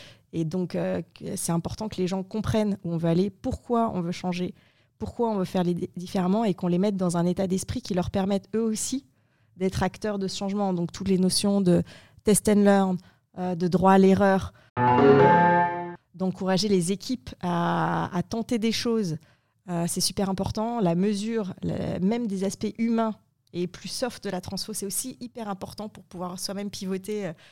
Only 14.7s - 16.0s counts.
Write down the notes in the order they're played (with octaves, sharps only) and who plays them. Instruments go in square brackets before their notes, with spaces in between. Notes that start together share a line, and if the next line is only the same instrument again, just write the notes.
[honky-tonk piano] B2
B3
C#3
G#3
F3